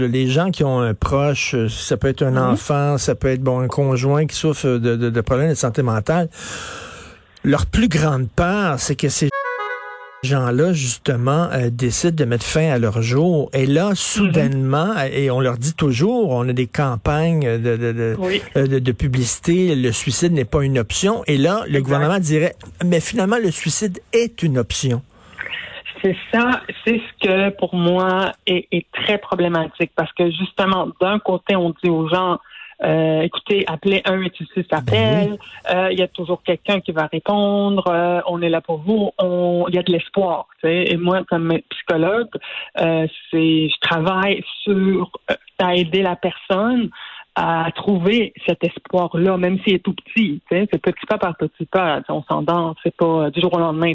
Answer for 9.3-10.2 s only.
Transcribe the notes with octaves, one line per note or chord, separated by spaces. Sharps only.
C#5
B4
G#4
B4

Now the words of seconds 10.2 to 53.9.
gens-là, justement, euh, décident de mettre fin à leur jour. Et là, soudainement, mhm. et on leur dit toujours, on a des campagnes de, de, de, euh, de, publicité, le suicide n'est pas une option. Et là, le gouvernement dirait, mais finalement, le suicide est une option. C'est ça, c'est ce que pour moi est, est très problématique parce que justement, d'un côté, on dit aux gens, euh, écoutez, appelez 186 appel. Ben euh, il y a toujours quelqu'un qui va répondre. Euh, on est là pour vous. Il y a de l'espoir. Et moi, comme psychologue, c'est je travaille sur à aider la personne à trouver cet espoir-là, même s'il est tout petit. C'est petit pas par petit pas. On s'endort, c'est pas du jour au lendemain,